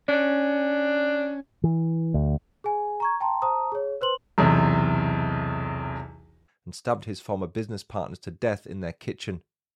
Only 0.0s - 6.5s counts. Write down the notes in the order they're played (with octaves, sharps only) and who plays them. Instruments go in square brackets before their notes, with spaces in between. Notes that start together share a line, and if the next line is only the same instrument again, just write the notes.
[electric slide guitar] C#4 [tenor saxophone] D4
[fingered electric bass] E3
D2
[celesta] G#4 G#5
A#5 C#6 G#6
G5 A5 A#5 C6
C5 A5 A#5 D#6
G#4 C#5
B4 C5 C6 F#7
[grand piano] B1 E2 C3